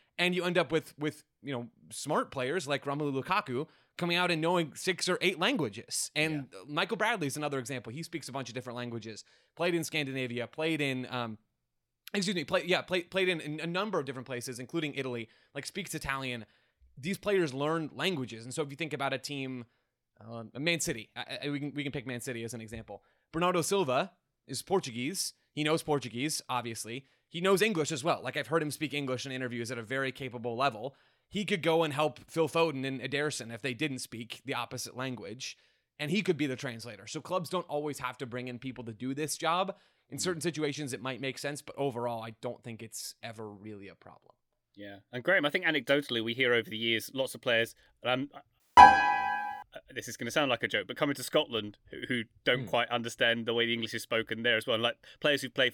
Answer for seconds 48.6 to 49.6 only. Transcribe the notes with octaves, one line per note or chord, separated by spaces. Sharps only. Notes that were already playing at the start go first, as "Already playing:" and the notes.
G5 G#5 B5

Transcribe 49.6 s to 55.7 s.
this is going to sound like a joke, but coming to Scotland who, who don't mm. quite understand the way the English is spoken there as well. Like players who played